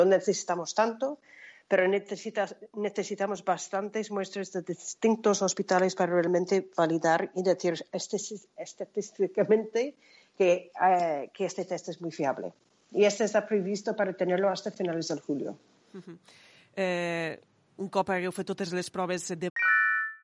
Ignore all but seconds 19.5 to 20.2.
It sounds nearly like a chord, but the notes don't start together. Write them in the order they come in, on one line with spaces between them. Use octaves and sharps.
A#6 D7 F#6 E6 A6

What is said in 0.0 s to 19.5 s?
necesitamos tanto, pero necesita, necesitamos bastantes muestras de distintos hospitales para realmente validar y decir estadísticamente que, eh, que este test es muy fiable. Y este está previsto para tenerlo hasta finales de julio. Uh -huh. eh, un cop hagueu fet totes les proves de